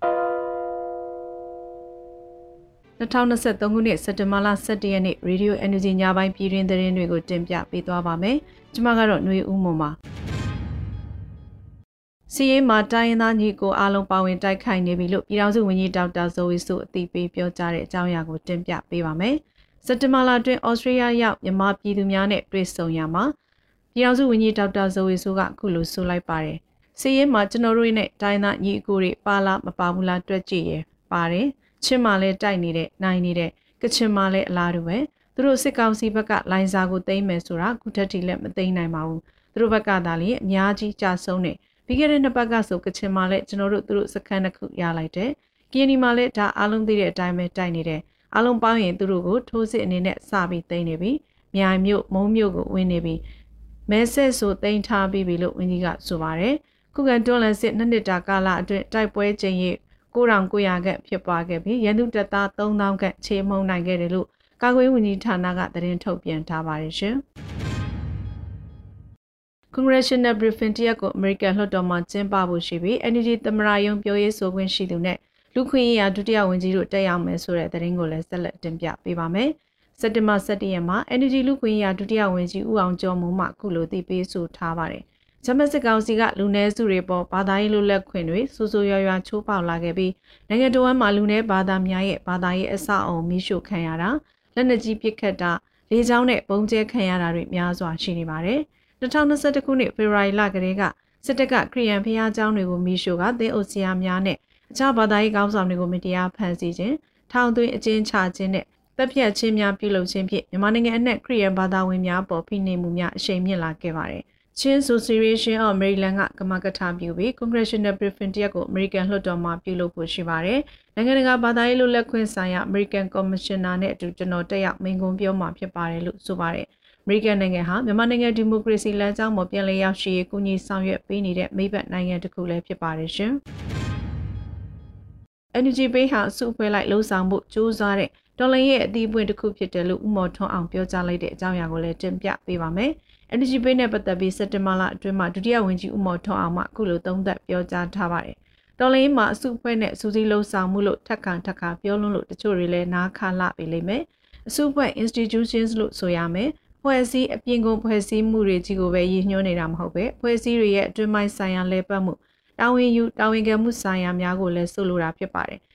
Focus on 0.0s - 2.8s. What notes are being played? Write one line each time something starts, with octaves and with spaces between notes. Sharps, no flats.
F4 B4 D#5 F5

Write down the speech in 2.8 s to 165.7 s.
2023ခုနှစ်စက်တင်ဘာလ17ရက်နေ့ Radio Energy ညပိုင်းပြည်တွင်သတင်းတွေကိုတင်ပြပေးသွားပါမယ်။ ကျွန်မကတော့ຫນွေဦးမွန်ပါ။စီရေးမှာတိုင်းရင်းသားညီကိုအားလုံးပါဝင်တိုက်ခိုက်နေပြီလို့ပြည်ထောင်စုဝန်ကြီးဒေါက်တာဇိုဝီဆိုအသိပေးပြောကြားတဲ့အကြောင်းအရာကိုတင်ပြပေးပါမယ်။စက်တင်ဘာလအတွင်းဩစတြေးလျရောက်မြန်မာပြည်သူများနဲ့တွေ့ဆုံရမှာပြည်ထောင်စုဝန်ကြီးဒေါက်တာဇိုဝီဆိုကအခုလိုဆိုလိုက်ပါတယ်။စီရေးမှာကျွန်တော်တို့နဲ့တိုင်းသားညီအကိုတွေပါလားမပါဘူးလားတွက်ကြည့်ရပါတယ်။ချင်းမာလဲတိုက်နေတဲ့နိုင်နေတဲ့ကချင်မာလဲအလားတူပဲသူတို့စစ်ကောင်စီဘက်ကလိုင်းစာကိုသိမ်းမယ်ဆိုတာခုထက်ထိလည်းမသိမ်းနိုင်ပါဘူးသူတို့ဘက်ကသာလေအများကြီးကြာဆုံးနေပြီးခဲ့တဲ့နှစ်ပတ်ကဆိုကချင်မာလဲကျွန်တော်တို့သူတို့စခန်းတစ်ခုရလိုက်တယ်ကီနီမာလဲဒါအားလုံးသိတဲ့အတိုင်းပဲတိုက်နေတယ်အားလုံးပေါင်းရင်သူတို့ကိုထိုးစစ်အနေနဲ့စပြီးသိမ်းနေပြီမြိုင်မြို့မုံမြို့ကိုဝင်နေပြီမဲဆက်ဆိုသိမ်းထားပြီးပြီလို့ဝင်းကြီးကဆိုပါတယ်ခုခံတွန်းလှန်စစ်နှစ်နှစ်တာကာလအတွင်းတိုက်ပွဲချိန်ရ 9900ခန့်ဖြစ်ပွားခဲ့ပြီးရန်သူတပ်သား3000ခန့်ချေမှုန်းနိုင်ခဲ့တယ်လို့ ကာကွယ်ဝန်ကြီးဌာနကသတင်းထုတ်ပြန်ထားပါတယ်ရှင်။ Congressional Briefing တရက်ကို American လွှတ်တော်မှာကျင်းပဖို့ရှိပြီး NUG သမရယုံပြောရေးဆိုခွင့်ရှိသူနဲ့ လူခွင့်ရေးရာဒုတိယဝန်ကြီးတို့တက်ရောက်မယ်ဆိုတဲ့သတင်းကိုလည်းဆက်လက်တင်ပြပေးပါမယ်။ စက်တင်ဘာ17ရက်မှာ NUG လူခွင့်ရေးရာဒုတိယဝန်ကြီးဦးအောင်ကျော်မိုးမှခုလိုသိပေးဆိုထားပါတယ်။ ဂျမစစ်ကောင်စီကလူနည်းစုတွေပေါ်ဘာသာရေးလူလက်ခွင့်တွေစူးစူးရွာရွာချိုးပေါက်လာခဲ့ပြီးနိုင်ငံတော်ဝန်မှာလူနည်းဘာသာများရဲ့ဘာသာရေးအဆောက်အအုံမိရှုခံရတာလက်နက်ကြီးပစ်ခတ်တာလေကြောင်းနဲ့ပုံကျဲခံရတာတွေများစွာရှိနေပါတယ်။ 2021ခုနှစ်ဖေဖော်ဝါရီလကတည်းက စစ်တပ်ကခရီးရန်ဖျားเจ้าတွေကိုမိရှုကသင်းအုပ်ဆရာများနဲ့အခြားဘာသာရေးကောင်းဆောင်တွေကိုမတရားဖမ်းဆီးခြင်းထောင်သွင်းအကျဉ်းချခြင်းနဲ့တပ်ဖြတ်ခြင်းများပြုလုပ်ခြင်းဖြင့်မြန်မာနိုင်ငံအနှံ့ခရီးရန်ဘာသာဝင်များပေါ်ဖိနှိပ်မှုများအရှိန်မြင့်လာခဲ့ပါတယ်။ Chin Association of Maryland ကကမကထပြုပြီး Congressional Briefing တရက်ကို American လွှတ်တော်မှာပြုလုပ်ဖို့ရှိပါတယ်။ နိုင်ငံတကာဘာသာရေးလွတ်လပ်ခွင့်ဆိုင်ရာ American Commissioner နဲ့အတူကျွန်တော်တက်ရောက်မိန့်ခွန်းပြောမှာဖြစ်ပါတယ်လို့ဆိုပါတယ်။ American နိုင်ငံဟာမြန်မာနိုင်ငံဒီမိုကရေစီလမ်းကြောင်းပေါ်ပြန်လည်ရောက်ရှိရေးကူညီဆောင်ရွက်ပေးနေတဲ့မိဘနိုင်ငံတစ်ခုလည်းဖြစ်ပါတယ်ရှင်။ Energy Bay ဟာစုဖွဲ့လိုက်လှုံ့ဆော်မှုစူးစမ်းတဲ့တော်လိုင်းရဲ့အသီးပွင့်တစ်ခုဖြစ်တယ်လို့ဥမော်ထွန်းအောင်ပြောကြားလိုက်တဲ့အကြောင်းအရာကိုလည်းတင်ပြပေးပါမယ်။ Energy Bay နဲ့ပတ်သက်ပြီးစက်တင်ဘာလအတွင်းမှာဒုတိယဝန်ကြီးဦးမော်ထွန်းအောင်မှအခုလိုသုံးသပ်ပြောကြားထားပါတယ်။ တော်လိုင်းမှာအစုအဖွဲ့နဲ့စူးစီးလှုပ်ဆောင်မှုလို့ထက်ခံထက်ခါပြောလွန်းလို့တချို့တွေလည်းနားခါလာပြီလိမ့်မယ်။ အစုအဖွဲ့ institutions လို့ဆိုရမယ်။ ဖွဲ့စည်းအပြင်ကုန်ဖွဲ့စည်းမှုတွေကြီးကိုပဲရည်ညွှန်းနေတာမဟုတ်ပဲဖွဲ့စည်းတွေရဲ့အတွင်းပိုင်းဆိုင်ရာလဲပတ်မှုတာဝန်ယူတာဝန်ခံမှုဆိုင်ရာများကိုလည်းဆိုလိုတာဖြစ်ပါတယ်။